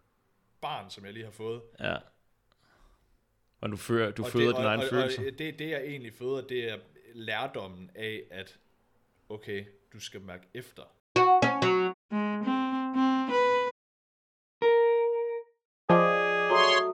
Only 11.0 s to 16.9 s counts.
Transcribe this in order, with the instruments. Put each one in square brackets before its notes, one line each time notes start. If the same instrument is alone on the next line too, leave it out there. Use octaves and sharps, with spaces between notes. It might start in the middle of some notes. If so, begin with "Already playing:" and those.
[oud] F#4
C#4
F#3
[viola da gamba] G#3
C4
C4
B4
[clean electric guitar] A#4
[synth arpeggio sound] F3 F4 [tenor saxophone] G#4 [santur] D5 D#5 G5
[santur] F#3 A3 D#6 [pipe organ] C#5 C6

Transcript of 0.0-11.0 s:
barn, som jeg lige har fået. Ja. Og du, fører, du og føder det, og, egne og, følelser. Og det, det, jeg egentlig føder, det er lærdommen af, at okay, du skal mærke efter